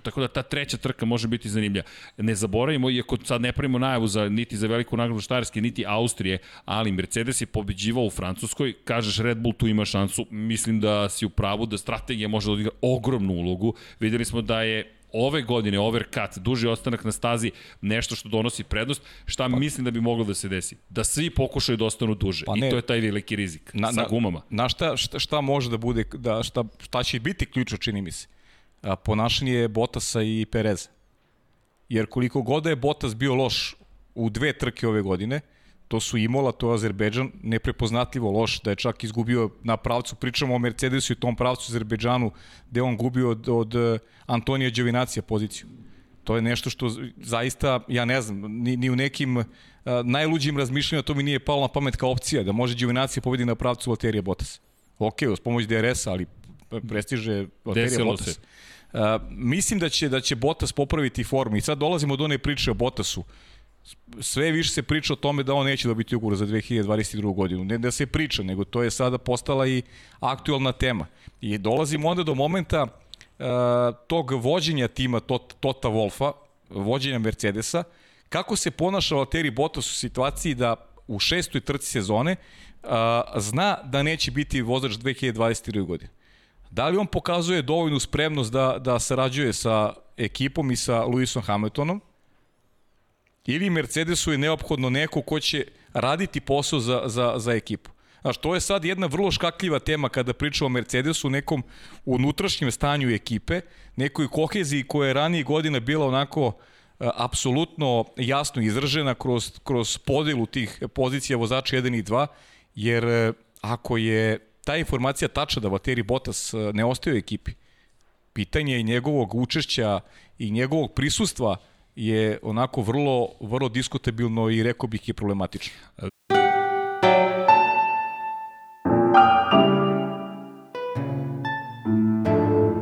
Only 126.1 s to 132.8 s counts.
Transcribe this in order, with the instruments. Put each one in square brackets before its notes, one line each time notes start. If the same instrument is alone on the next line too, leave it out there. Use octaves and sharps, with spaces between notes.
[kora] G4 F#5
F#3 D5 E5 G5
[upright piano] A5
F2 A#2
G5 D6 D#6 F6
C#3 G3 E4 D6 F7
[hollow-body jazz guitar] B4
A#2 C#3
A5
[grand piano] A2
[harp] F2 A4 [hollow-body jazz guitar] G#2 D4 E5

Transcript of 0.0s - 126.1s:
Tako da ta treća trka može biti zanimljiva. Ne zaboravimo, iako sad ne pravimo najavu za, niti za veliku nagradu Štarske, niti Austrije, ali Mercedes je pobeđivao u Francuskoj, kažeš Red Bull tu ima šansu, mislim da si u pravu da strategija može da odigra ogromnu ulogu. Videli smo da je ove godine overcut, duži ostanak na stazi, nešto što donosi prednost, šta pa, mislim da bi moglo da se desi? Da svi pokušaju da ostanu duže pa ne, i to je taj veliki rizik na, sa gumama. Na, na šta, šta, šta može da bude, da, šta, šta će biti ključno čini mi se? A, ponašanje Botasa i Pereza. Jer koliko god da je Botas bio loš u dve trke ove godine, to su Imola, to je Azerbejdžan, neprepoznatljivo loš, da je čak izgubio na pravcu, pričamo o Mercedesu i tom pravcu Azerbejdžanu, gde on gubio od, od Antonija Đevinacija poziciju. To je nešto što zaista, ja ne znam, ni, ni u nekim uh, najluđim razmišljanjima to mi nije palo na pamet kao opcija, da može Đevinacija pobedi na pravcu Valterija Bottas. Ok, uz pomoć DRS-a, ali prestiže Valterija Bottas. Se. Uh, mislim da će da će Bottas popraviti formu i sad dolazimo do one priče o Bottasu sve više se priča o tome da on neće dobiti ugovor za 2022. godinu. Ne da se priča, nego to je sada postala i aktualna tema. I dolazimo onda do momenta uh, tog vođenja tima Tot, Tota Wolfa, vođenja Mercedesa, kako se ponaša Valtteri Bottas u situaciji da u šestoj trci sezone uh, zna da neće biti vozač 2022. godine. Da li on pokazuje dovoljnu spremnost da, da sarađuje sa ekipom i sa Lewisom Hamiltonom, ili Mercedesu je neophodno neko ko će raditi posao za, za, za ekipu. Znaš, to je sad jedna vrlo škakljiva tema kada pričamo o Mercedesu, nekom unutrašnjem stanju ekipe, nekoj koheziji koja je ranije godina bila onako a, apsolutno jasno izražena kroz, kroz podelu tih pozicija vozača 1 i 2, jer a, ako je ta informacija tačna da Valtteri Bottas ne ostaje u ekipi, pitanje je njegovog učešća i njegovog prisustva je onako vrlo, vrlo diskutabilno i rekao bih je problematično.